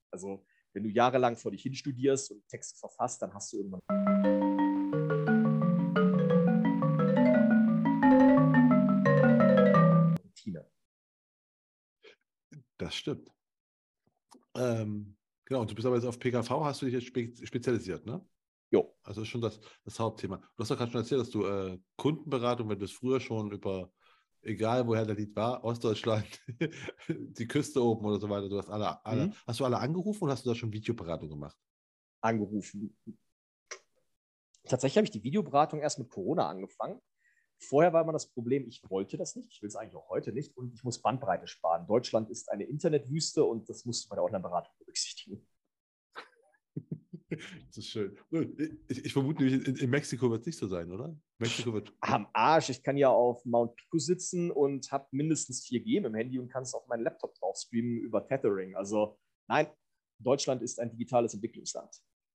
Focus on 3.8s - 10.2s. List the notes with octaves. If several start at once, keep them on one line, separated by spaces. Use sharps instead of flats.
G3
G3
D4 C5
D4
D4
D4
D#3 A#4
D#3 A4
A3 A4
D#3
F3
C#4
F#3 A4
D#3
B4
F3 B4
A3
C#4
D#3
G3 B4
C5
B3 D5
D#5
A3 D5
A3
E3
C#4
C4 C#5
C5
C4 C#5
D5
D#3
B3
G3
G3
D3 C#5
C5
A#3
D5
G3 C#5
C5
G3 B4
D5
E3 C#5
E3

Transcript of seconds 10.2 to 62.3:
Routine. Das stimmt. Ähm, genau, und du bist aber jetzt auf PKV, hast du dich jetzt spe spezialisiert, ne? Jo. Also ist schon das, das Hauptthema. Du hast doch gerade schon erzählt, dass du äh, Kundenberatung, wenn du es früher schon über, egal woher der Lied war, Ostdeutschland, die Küste oben oder so weiter, du hast alle, alle mhm. hast du alle angerufen oder hast du da schon Videoberatung gemacht? Angerufen. Tatsächlich habe ich die Videoberatung erst mit Corona angefangen. Vorher war immer das Problem, ich wollte das nicht, ich will es eigentlich auch heute nicht und ich muss Bandbreite sparen. Deutschland ist eine Internetwüste und das musst du bei der Online-Beratung berücksichtigen. Das ist schön. Ich, ich vermute, in, in, Mexiko wird es nicht so sein, oder? Mexiko wird. Am Arsch. Ich kann ja auf Mount Pico sitzen und habe mindestens 4G mit dem Handy und kann es auf meinen Laptop drauf streamen über Tethering. Also, nein, Deutschland ist ein digitales Entwicklungsland.